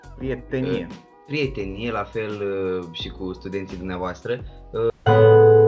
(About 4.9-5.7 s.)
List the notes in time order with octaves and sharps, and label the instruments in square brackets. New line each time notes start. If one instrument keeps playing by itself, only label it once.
[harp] A2 G#3 B3 F#5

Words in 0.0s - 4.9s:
Prietenie. Prietenie, la fel și cu studenții dumneavoastră.